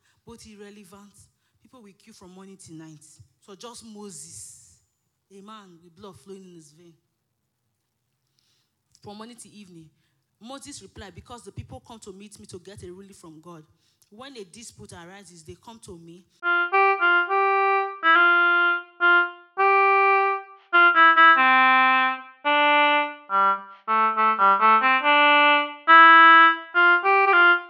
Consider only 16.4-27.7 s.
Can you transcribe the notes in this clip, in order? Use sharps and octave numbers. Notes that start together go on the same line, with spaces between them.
F4
G4
F4
G4
E4
F4
F4
G4
F4
E4
E4
C4
D4
G3
A3
A3
G3
A3
C4
D4
E4
F4
G4
G4
F4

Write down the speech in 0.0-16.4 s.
both irrelevant. People will queue from morning to night. So just Moses, a man with blood flowing in his vein from morning to evening. Moses replied, Because the people come to meet me to get a ruling from God. When a dispute arises, they come to me,